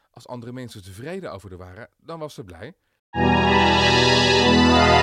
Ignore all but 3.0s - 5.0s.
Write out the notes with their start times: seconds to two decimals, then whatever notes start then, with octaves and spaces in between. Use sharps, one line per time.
3.13 E2 B2 G3 G#5 A#5
3.44 A5 B5
3.77 G#5 A#5
4.39 E2 B2 G#3 B3 A5 B5
4.70 D#5 F5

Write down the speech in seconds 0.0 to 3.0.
als andere mensen tevreden over haar waren, dan was ze blij,